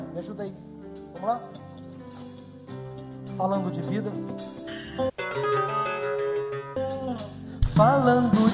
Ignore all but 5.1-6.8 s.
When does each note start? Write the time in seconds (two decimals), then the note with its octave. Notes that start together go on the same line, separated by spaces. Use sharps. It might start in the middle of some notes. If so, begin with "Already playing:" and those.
5.18 F#3 B4
5.31 C#3 A#4
5.43 G#4
5.52 C#3 G4
5.68 A3 G#4
5.85 F#3
6.02 C#3
6.18 E3
6.36 C#3
6.52 C#3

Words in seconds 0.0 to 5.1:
me ajuda aí. Vamos lá? Falando de vida.